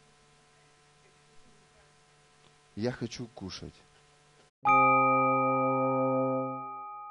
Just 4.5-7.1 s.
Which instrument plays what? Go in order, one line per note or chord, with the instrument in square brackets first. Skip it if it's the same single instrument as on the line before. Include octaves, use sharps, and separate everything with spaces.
[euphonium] C3 [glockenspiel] G#5 D#6 D7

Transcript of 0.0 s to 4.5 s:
Я хочу кушать.